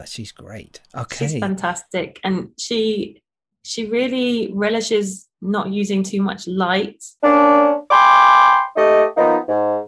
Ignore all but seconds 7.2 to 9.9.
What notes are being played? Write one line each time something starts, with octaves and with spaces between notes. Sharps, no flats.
A#3 C#4 D4
G5 G#5 B5 C6 D6
A3 D#4 G4 D#5
F3 A#3 B3 D#4
G#2